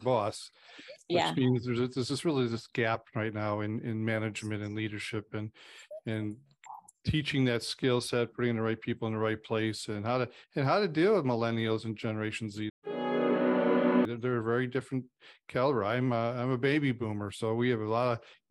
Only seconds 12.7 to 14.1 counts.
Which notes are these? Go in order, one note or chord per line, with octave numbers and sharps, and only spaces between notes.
D#3 F#3 B3 D4 G#4